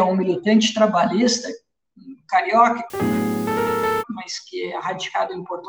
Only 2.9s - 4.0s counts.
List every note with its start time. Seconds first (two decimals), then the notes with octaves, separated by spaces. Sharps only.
2.93 G4
3.00 A2 F#3 B3 D4 G#4
3.47 A4
3.57 A#4
3.67 A4
3.83 A4